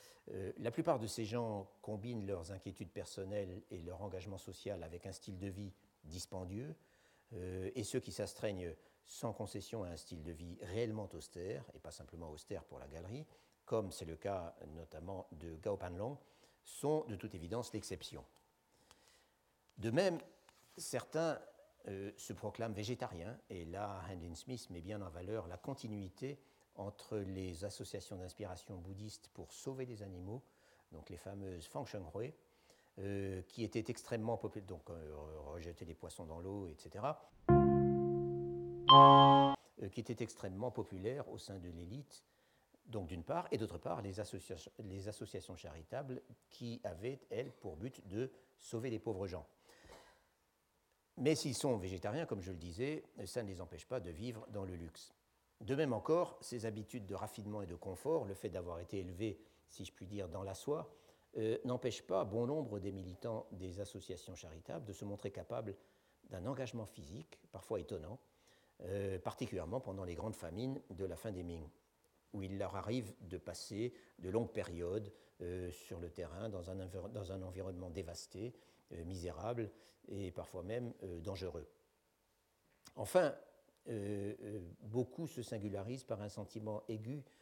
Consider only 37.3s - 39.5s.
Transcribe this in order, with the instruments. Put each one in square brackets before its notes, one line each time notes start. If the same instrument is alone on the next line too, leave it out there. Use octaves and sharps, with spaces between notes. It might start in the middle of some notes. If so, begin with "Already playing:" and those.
[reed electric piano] C#2 F4
[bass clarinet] C#3 [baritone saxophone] C#4 [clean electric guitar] C6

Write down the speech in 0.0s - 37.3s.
Euh, la plupart de ces gens combinent leurs inquiétudes personnelles et leur engagement social avec un style de vie dispendieux, euh, et ceux qui s'astreignent sans concession à un style de vie réellement austère, et pas simplement austère pour la galerie, comme c'est le cas notamment de Gao Panlong, sont de toute évidence l'exception. De même, certains euh, se proclament végétariens, et là, Handlin Smith met bien en valeur la continuité entre les associations d'inspiration bouddhiste pour sauver les animaux, donc les fameuses Fang euh, qui étaient extrêmement populaires, donc euh, rejeter les poissons dans l'eau, etc.,